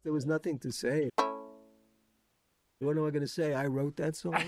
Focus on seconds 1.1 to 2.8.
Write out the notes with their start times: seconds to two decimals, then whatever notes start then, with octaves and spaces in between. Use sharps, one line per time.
1.18 A3 C#4 E4